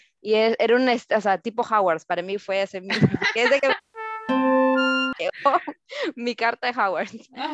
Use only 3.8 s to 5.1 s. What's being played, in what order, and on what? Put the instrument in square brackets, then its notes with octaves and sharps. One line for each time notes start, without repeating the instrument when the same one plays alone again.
[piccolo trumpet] A4
[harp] C4 [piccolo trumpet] A5
[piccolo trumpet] F6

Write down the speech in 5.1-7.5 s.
llegó mi carta de Howard.